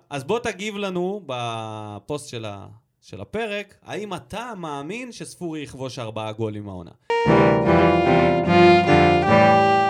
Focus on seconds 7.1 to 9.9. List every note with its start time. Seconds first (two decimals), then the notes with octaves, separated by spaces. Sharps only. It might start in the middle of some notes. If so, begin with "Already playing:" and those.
Already playing: A#4
7.25 D2 C3 E3 G3
7.65 F2 E3 G3 F4
8.05 E2 C3 G3
8.46 G2 F3 F4
8.86 F2 D3 G3 F4
9.26 A2 E3 G3 G4